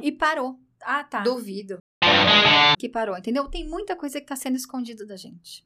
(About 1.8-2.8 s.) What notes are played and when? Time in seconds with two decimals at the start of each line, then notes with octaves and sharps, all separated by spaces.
2.03 G2 F3
2.28 G#3
2.45 D3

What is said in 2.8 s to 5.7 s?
Que parou, entendeu? Tem muita coisa que tá sendo escondida da gente.